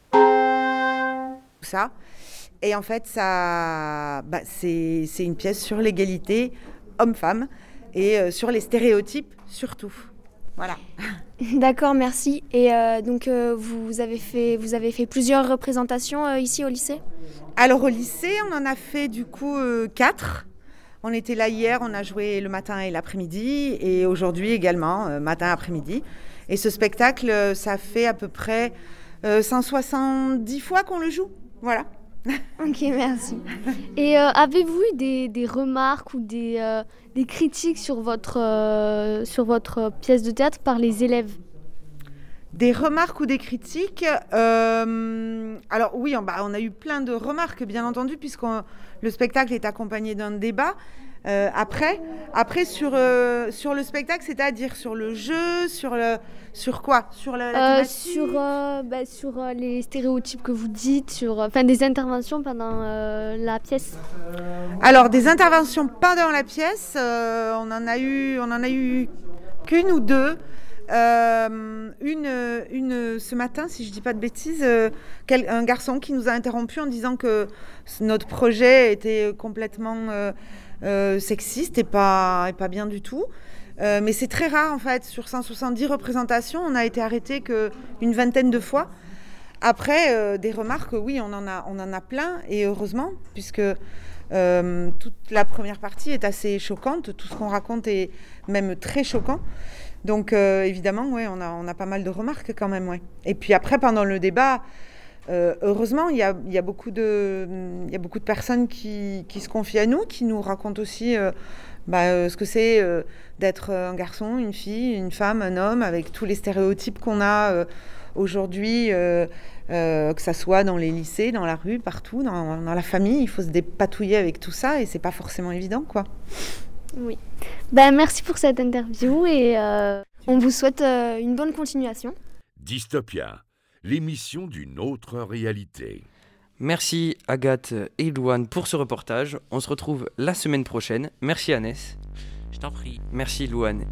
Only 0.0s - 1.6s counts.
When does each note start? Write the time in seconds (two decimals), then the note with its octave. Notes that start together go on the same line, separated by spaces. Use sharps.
0.13 C4 G#4 C5 A5 A#5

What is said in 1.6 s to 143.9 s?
ça. Et en fait, ça, bah, c'est une pièce sur l'égalité homme-femme et euh, sur les stéréotypes surtout. Voilà. D'accord, merci. Et euh, donc euh, vous, avez fait, vous avez fait plusieurs représentations ici au lycée? Alors au lycée, on en a fait du coup quatre. On était là hier, on a joué le matin et l'après-midi, et aujourd'hui également, euh, matin après-midi. Et ce spectacle, euh, ça fait à peu près euh, 170 fois qu'on le joue. Voilà. Ok, merci. Et euh, avez-vous eu des, remarques ou des, euh, critiques sur votre, euh, sur votre pièce de théâtre par les élèves? Des remarques ou des critiques euh, Alors oui, on, bah, on a eu plein de remarques, bien entendu, puisque le spectacle est accompagné d'un débat. Euh, après, après sur, euh, sur le spectacle, c'est-à-dire sur le jeu, sur, le, sur quoi? Sur la, la Euh, Sur, euh, bah, sur euh, les stéréotypes que vous dites, sur enfin des interventions pendant euh, la pièce Alors, des interventions pendant la pièce, euh, on en a eu, on en a eu qu'une ou deux. Euh, une, une ce matin, si je dis pas de bêtises, euh, un garçon qui nous a interrompu en disant que notre projet était complètement euh, euh, sexiste et pas, et pas bien du tout. Mais c'est très rare en fait. Sur 170 représentations, on a été arrêté qu'une vingtaine de fois. Après, des remarques, oui, on en, a, on en a plein, et heureusement, puisque toute la première partie est assez choquante, tout ce qu'on raconte est même très choquant. Donc euh, évidemment, on, a, pas mal de remarques quand même. Ouais. Et puis après, pendant le débat, Euh, heureusement, il y a, beaucoup de, personnes qui, se confient à nous, qui nous racontent aussi euh, bah, ce que c'est d'être un garçon, une fille, une femme, un homme, avec tous les stéréotypes qu'on a aujourd'hui, que ça soit dans les lycées, dans la rue, partout, dans, dans la famille. Il faut se dépatouiller avec tout ça et c'est pas forcément évident, quoi. Oui. Ben, merci pour cette interview et euh, On vous souhaite euh, une bonne continuation. Dystopia, l'émission d'une autre réalité. Merci Agathe et Louane pour ce reportage. On se retrouve la semaine prochaine. Merci Annès, Je t'en prie. merci Louane